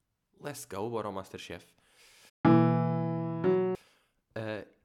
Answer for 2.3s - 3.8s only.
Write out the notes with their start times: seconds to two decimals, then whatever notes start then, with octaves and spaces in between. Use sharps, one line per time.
2.45 B2 E3 A#3 E4
3.44 F#3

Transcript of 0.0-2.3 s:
Let's go, bora ao Masterchef.